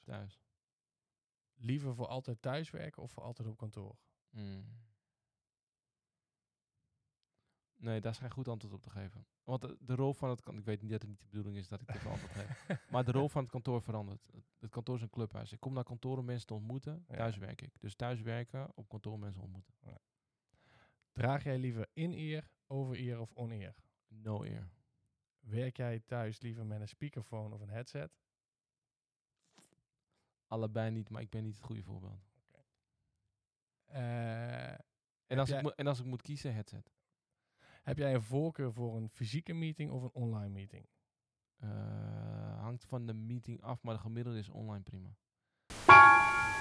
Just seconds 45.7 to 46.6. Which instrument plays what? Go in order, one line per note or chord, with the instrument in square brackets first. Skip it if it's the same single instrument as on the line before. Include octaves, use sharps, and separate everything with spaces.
[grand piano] G#5 A5 C#6 F6 G#6 D7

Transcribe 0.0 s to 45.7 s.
Thuis. Liever voor altijd thuiswerken of voor altijd op kantoor? Mm. Nee, daar is geen goed antwoord op te geven. Want de, de rol van het kantoor, ik weet niet dat het niet de bedoeling is dat ik dit antwoord geef. Maar de rol van het kantoor verandert. Het, het kantoor is een clubhuis. Ik kom naar kantoor om mensen te ontmoeten. Ja. Thuis werk ik. Dus thuis werken, op kantoor mensen ontmoeten. Draag jij liever in-ear, over-ear of on-ear? No ear. Werk jij thuis liever met een speakerphone of een headset? Allebei niet, maar ik ben niet het goede voorbeeld. Eh, En als, jij- ik, moet- en als ik moet kiezen, headset. heb jij een voorkeur voor een fysieke meeting of een online meeting? Eh, hangt van de meeting af, maar de gemiddelde is online prima.